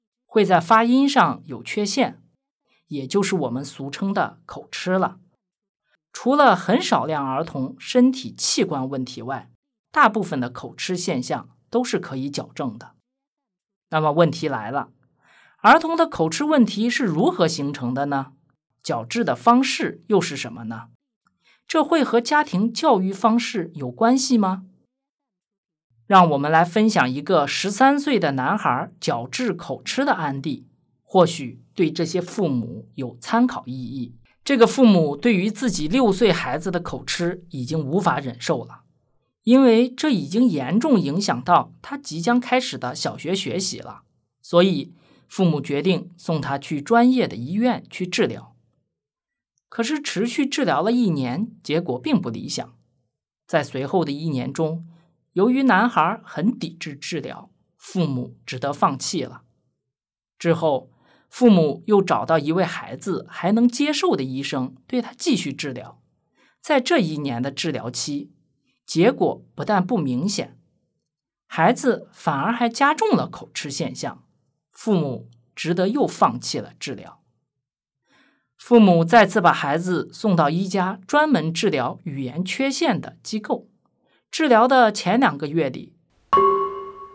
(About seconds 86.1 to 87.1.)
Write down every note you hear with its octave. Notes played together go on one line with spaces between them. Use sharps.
G4 C6 C#6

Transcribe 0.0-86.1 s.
会在发音上有缺陷，也就是我们俗称的口吃了。除了很少量儿童身体器官问题外，大部分的口吃现象都是可以矫正的。那么问题来了，儿童的口吃问题是如何形成的呢？矫治的方式又是什么呢？这会和家庭教育方式有关系吗？让我们来分享一个十三岁的男孩矫治口吃的案例，或许对这些父母有参考意义。这个父母对于自己六岁孩子的口吃已经无法忍受了，因为这已经严重影响到他即将开始的小学学习了。所以，父母决定送他去专业的医院去治疗。可是，持续治疗了一年，结果并不理想。在随后的一年中，由于男孩很抵制治疗，父母只得放弃了。之后，父母又找到一位孩子还能接受的医生，对他继续治疗。在这一年的治疗期，结果不但不明显，孩子反而还加重了口吃现象。父母只得又放弃了治疗。父母再次把孩子送到一家专门治疗语言缺陷的机构。治疗的前两个月里，